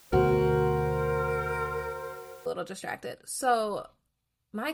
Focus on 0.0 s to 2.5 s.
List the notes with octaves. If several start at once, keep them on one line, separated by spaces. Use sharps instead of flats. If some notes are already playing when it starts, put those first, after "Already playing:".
D2 B2 F#4 A#4 C5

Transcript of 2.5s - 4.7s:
little distracted. So, my